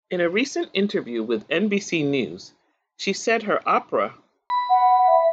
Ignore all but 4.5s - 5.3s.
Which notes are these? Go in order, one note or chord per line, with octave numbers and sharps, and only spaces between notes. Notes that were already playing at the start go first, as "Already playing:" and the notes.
Already playing: B5
F#5
E5